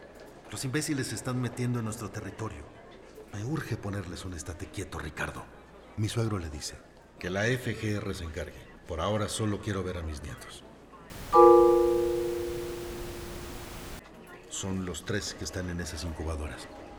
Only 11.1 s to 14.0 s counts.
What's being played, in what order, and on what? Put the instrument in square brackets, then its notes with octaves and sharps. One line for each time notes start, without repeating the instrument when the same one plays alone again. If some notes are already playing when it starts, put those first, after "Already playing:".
[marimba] F4 A#4 B4 G#5 B5 D6